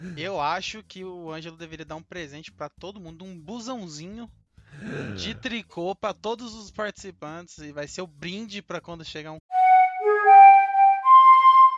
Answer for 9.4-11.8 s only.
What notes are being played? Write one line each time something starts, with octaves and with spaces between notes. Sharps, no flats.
F#5
G#4
G5
G5
C6